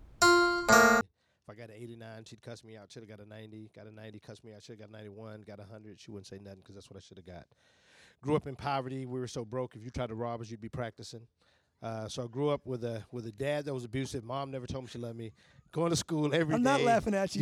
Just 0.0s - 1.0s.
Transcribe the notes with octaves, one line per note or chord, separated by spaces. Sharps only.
F4
A2 A#3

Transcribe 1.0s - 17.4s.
If I got an 89, she'd cuss me out. Should have got a 90. Got a 90, cuss me out. Should have got a 91. Got a 100. She wouldn't say nothing because that's what I should have got. Grew up in poverty. We were so broke. If you tried to rob us, you'd be practicing. Uh, so I grew up with a with a dad that was abusive. Mom never told me she loved me. Going to school every I'm not laughing at you.